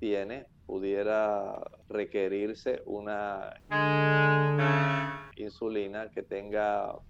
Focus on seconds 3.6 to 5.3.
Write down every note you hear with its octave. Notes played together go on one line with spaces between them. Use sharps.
D3 G#3
C#3 A3